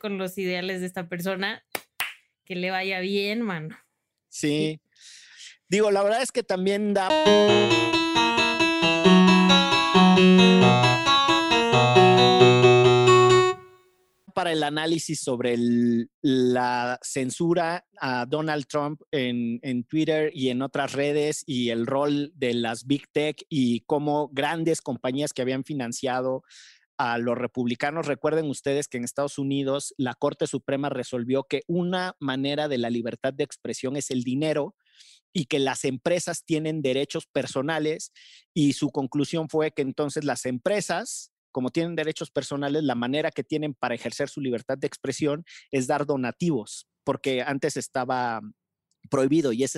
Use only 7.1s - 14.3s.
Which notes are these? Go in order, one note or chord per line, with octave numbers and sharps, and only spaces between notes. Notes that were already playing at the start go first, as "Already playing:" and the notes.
Already playing: D#4
G#3
A#2
E4
E4
A#3
E4
E4
E3
F#3
E4
C#4
E4
F#3
F#3
A#3
B2
E4
C#4
E4
A#3
B2
F#3
B3
B2
B2
B2
F#4
F#4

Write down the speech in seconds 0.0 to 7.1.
con los ideales de esta persona, que le vaya bien, mano. Sí. Digo, la verdad es que también da